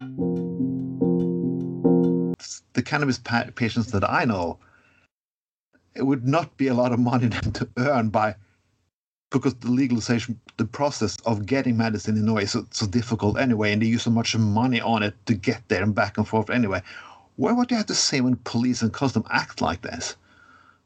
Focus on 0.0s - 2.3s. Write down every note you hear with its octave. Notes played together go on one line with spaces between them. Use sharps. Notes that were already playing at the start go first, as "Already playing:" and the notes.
Already playing: C3
F3 C4 F4 A#4
C3
F3 C4 F4 A#4
C3
F3 C4 F4 A#4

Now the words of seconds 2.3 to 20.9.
the cannabis pa- patients that I know, it would not be a lot of money then to earn by because the legalization, the process of getting medicine in Norway is so, so difficult anyway, and they use so much money on it to get there and back and forth anyway. What, what do you have to say when police and custom act like this?